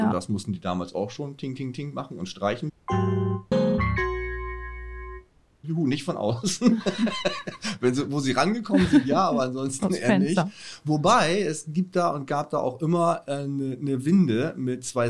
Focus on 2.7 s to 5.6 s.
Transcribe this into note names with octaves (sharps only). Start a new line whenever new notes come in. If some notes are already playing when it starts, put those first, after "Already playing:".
G#2 F#3 F#4 G4 G5 C6
D3 F#3 G#3 A#3 G#4 C5
D2 G#2 F3 C#6 B6 C7
A#1 F#4 C6 G#6 A#6 C#7